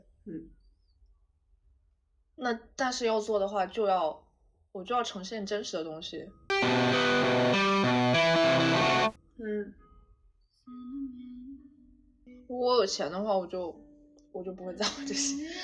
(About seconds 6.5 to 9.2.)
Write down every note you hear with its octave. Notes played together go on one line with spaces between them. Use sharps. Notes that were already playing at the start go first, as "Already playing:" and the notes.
Already playing: G4
B2
B3
B2
G3
B2
E3 E4
E4
C3
E4
A3 G4
F#4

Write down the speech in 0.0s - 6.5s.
嗯，那但是要做的话，就要我就要呈现真实的东西，